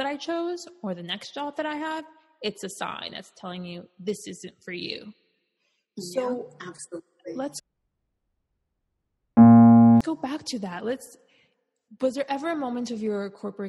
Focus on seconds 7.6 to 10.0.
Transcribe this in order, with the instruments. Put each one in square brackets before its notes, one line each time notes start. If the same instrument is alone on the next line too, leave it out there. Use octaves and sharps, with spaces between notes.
[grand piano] A#2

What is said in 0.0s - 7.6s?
that I chose or the next job that I have, it's a sign that's telling you this isn't for you. So yeah, absolutely. Let's